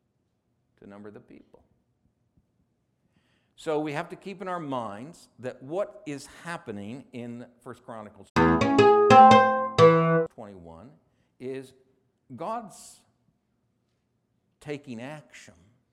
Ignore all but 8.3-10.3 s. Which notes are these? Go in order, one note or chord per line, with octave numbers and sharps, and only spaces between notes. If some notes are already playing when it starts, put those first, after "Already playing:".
E2
C#4
G#4
C4
C5
E3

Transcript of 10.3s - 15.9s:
21 is God's taking action.